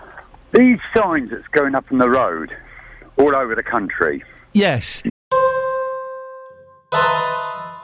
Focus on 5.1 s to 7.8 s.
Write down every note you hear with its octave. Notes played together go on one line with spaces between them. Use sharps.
C5
B4 D#5 E5 A5 A#5 C6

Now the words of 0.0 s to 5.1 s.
These signs that's going up on the road all over the country. Yes.